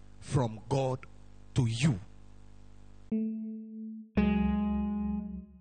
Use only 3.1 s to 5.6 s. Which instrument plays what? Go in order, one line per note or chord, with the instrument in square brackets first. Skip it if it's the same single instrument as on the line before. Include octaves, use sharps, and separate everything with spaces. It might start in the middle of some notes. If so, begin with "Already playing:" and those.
[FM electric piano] A3
[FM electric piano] C#2 F#3 [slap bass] G#3